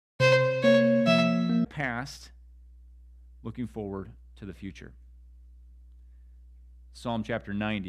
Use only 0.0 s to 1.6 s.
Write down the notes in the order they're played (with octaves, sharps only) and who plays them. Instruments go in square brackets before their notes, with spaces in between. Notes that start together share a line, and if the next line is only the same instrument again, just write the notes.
[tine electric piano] C3 [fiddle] C5
[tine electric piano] A#3 [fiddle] C#5
[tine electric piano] F3 [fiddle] E5
[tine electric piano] A#3